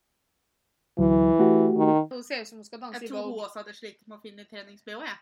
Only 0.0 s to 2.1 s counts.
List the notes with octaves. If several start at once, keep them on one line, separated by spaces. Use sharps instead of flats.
D2 E3 F#3
A3 F#4 G4
D#3